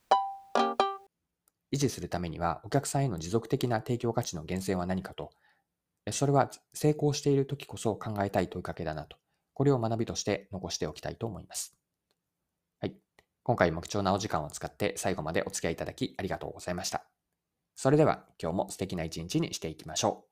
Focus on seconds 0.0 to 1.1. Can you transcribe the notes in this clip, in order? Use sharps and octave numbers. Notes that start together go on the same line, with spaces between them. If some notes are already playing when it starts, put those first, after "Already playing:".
G5 B5
A#3 C#4 G4
G4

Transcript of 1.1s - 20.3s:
維持するためには、お客さんへの持続的な提供価値の源泉は何かと、それは成功している時こそ考えたい問いかけだなと、これを学びとして残しておきたいと思います。はい。今回も貴重なお時間を使って最後までお付き合いいただきありがとうございました。それでは今日も素敵な一日にしていきましょう。